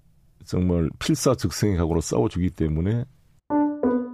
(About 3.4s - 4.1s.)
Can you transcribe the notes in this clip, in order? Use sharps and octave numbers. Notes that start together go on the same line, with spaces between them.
D4
B3